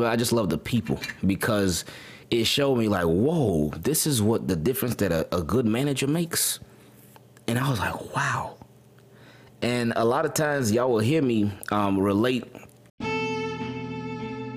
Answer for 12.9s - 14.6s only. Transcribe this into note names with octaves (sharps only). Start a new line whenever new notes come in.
E2 B2 A3 C4 A4
E2 B2 A3 C4 A4
B2 A3 C4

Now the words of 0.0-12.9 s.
I just loved the people because it showed me like, whoa, this is what the difference that a, a good manager makes. And I was like, wow and a lot of times, y'all will hear me um, relate